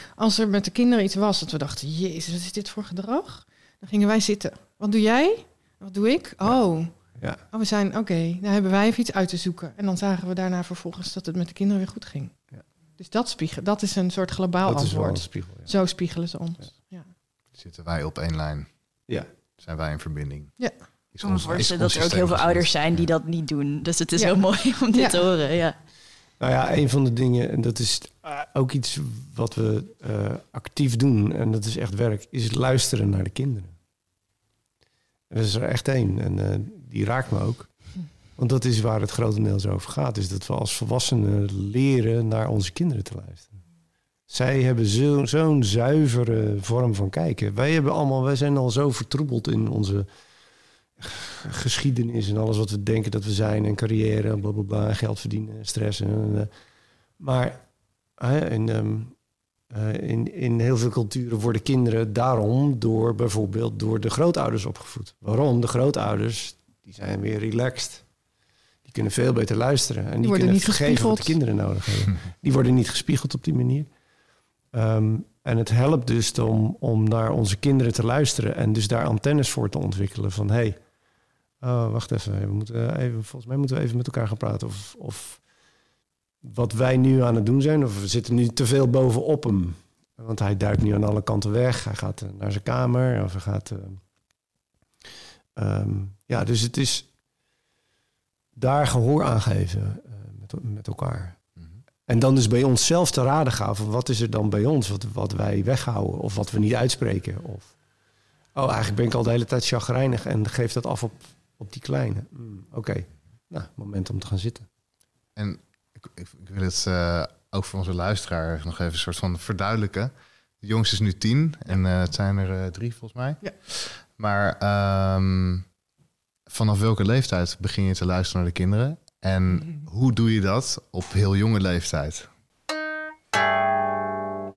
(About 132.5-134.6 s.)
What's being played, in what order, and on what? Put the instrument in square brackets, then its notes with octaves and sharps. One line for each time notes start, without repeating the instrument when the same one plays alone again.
[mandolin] D#4
[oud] G2 G3 [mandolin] A3 G#4